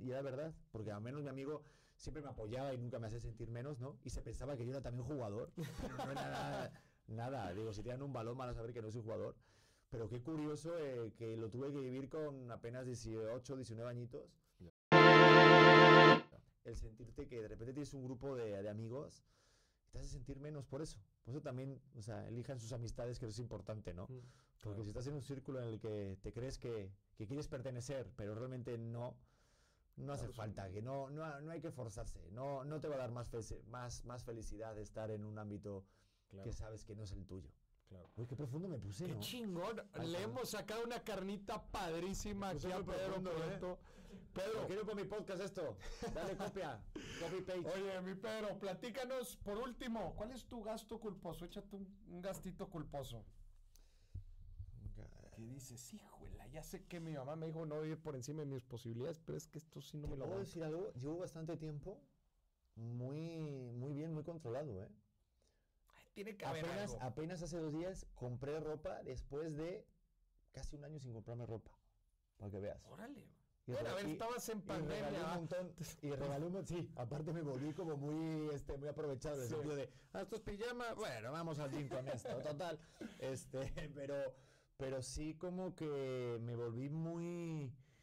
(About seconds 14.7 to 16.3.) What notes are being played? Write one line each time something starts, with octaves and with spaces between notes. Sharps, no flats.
D#3 A#3 E4 F4 A4 C5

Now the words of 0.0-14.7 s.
Y era verdad, porque al menos mi amigo siempre me apoyaba y nunca me hacía sentir menos, ¿no? Y se pensaba que yo era también jugador. Pero no era nada, nada. Digo, si tiran un balón van a saber que no soy jugador. Pero qué curioso eh, que lo tuve que vivir con apenas 18, 19 añitos.